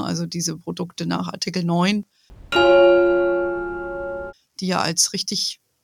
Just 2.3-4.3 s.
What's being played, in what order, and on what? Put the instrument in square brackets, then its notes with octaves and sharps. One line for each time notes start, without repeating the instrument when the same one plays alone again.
[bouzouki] F#3 A3 C#4 [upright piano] F4 F7 [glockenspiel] G#5 F6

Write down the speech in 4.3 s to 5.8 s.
die ja als richtig